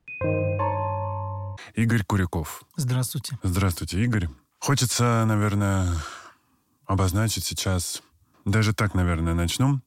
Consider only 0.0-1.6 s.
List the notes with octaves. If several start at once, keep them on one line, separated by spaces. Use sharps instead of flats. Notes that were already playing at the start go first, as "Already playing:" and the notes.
D#7
G2 D#3 C5
C#5 A5 A#5 C6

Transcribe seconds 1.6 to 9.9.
Игорь Куряков. Здравствуйте. Здравствуйте, Игорь. Хочется, наверное, обозначить сейчас, даже так, наверное, начну.